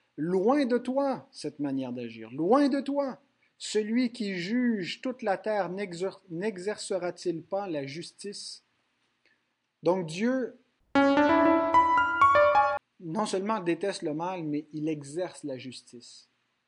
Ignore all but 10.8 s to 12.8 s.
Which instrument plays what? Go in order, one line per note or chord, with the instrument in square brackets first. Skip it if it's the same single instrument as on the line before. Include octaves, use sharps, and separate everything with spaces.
[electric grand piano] C#4
D4
E4
E4
B5
F6
C#6
D5
G#5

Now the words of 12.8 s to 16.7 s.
non seulement déteste le mal, mais il exerce la justice.